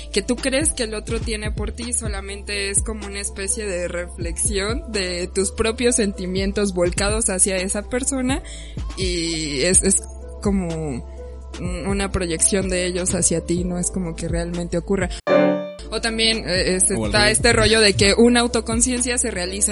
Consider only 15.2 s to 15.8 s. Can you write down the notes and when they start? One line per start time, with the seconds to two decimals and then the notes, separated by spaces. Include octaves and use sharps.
15.27 D3 F#3 C4 D5